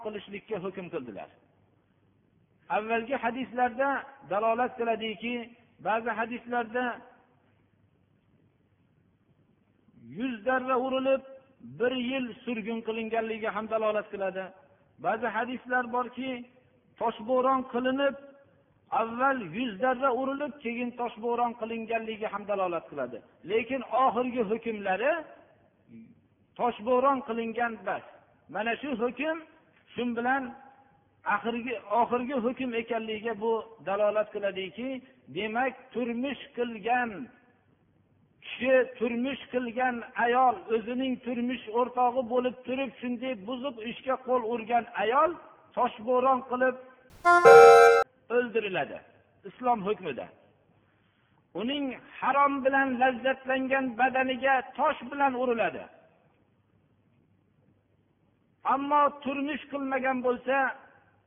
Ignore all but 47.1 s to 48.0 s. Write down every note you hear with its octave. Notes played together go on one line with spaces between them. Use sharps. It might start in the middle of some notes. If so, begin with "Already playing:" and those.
F4 F5
A#4 C#5 F5 G5 E6